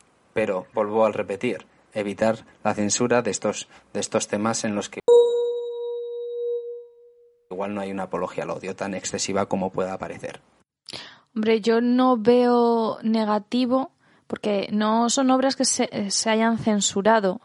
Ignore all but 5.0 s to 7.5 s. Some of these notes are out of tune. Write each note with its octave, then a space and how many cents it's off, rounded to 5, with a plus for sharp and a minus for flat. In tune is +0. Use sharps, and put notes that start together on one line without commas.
A#4 +40